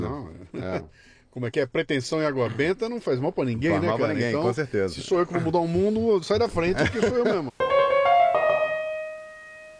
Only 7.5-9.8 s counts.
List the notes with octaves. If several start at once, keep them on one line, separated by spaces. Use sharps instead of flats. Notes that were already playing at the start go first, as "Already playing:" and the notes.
C5
C#5
C5
C#5
F5
E5
D#5
D#5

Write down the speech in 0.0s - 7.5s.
Não, é. é. como é que é? Pretensão e água benta não faz mal pra ninguém, faz né, mal cara? Pra ninguém, então, com certeza. Se sou eu que vou mudar o mundo, sai da frente, porque sou eu mesmo,